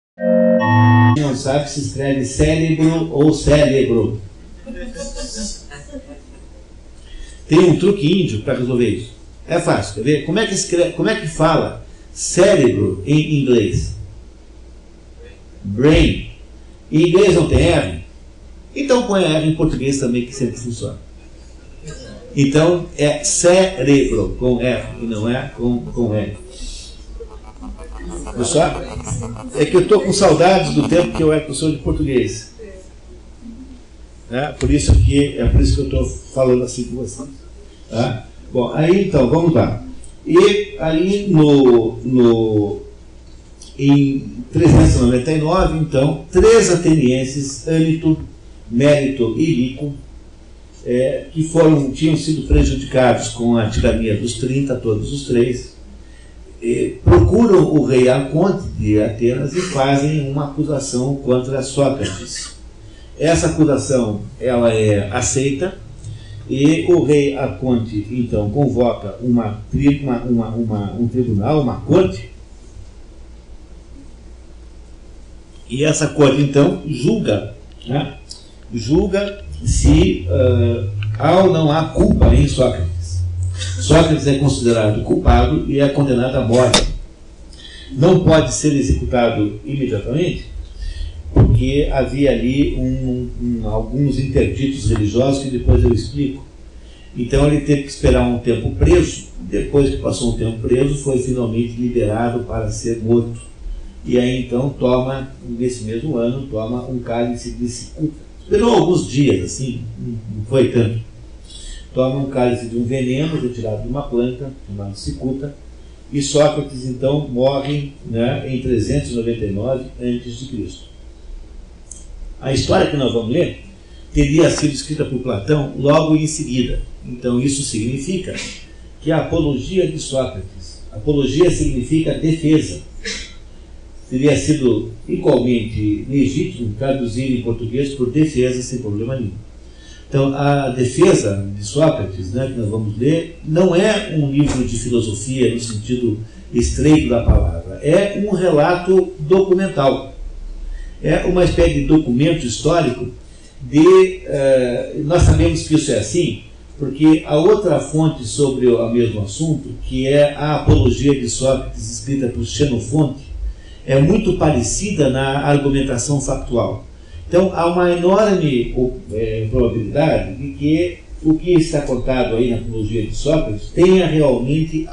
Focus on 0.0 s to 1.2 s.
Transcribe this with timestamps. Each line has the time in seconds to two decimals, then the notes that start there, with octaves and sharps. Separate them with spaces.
0.20 F#3 A#3 C5 D#5
0.60 A2 B3 A5 B5 C#6 A#6